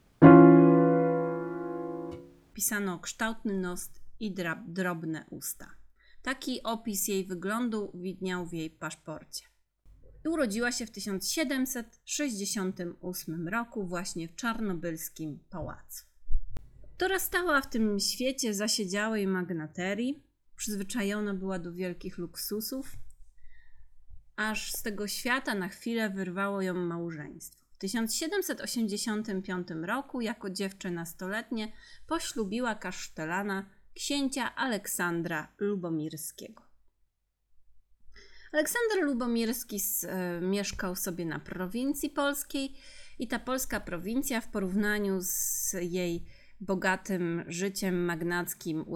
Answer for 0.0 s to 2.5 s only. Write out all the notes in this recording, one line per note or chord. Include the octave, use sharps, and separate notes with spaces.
E3 C#4 F4 B4